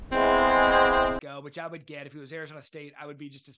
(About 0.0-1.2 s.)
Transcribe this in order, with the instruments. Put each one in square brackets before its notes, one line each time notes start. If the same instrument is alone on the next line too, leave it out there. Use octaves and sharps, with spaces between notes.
[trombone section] E2 G#3 [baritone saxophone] C4